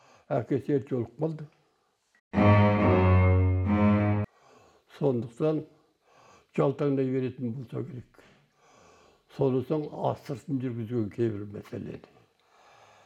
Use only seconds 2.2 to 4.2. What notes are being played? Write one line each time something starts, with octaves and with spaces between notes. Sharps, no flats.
G#2
F#2
G#2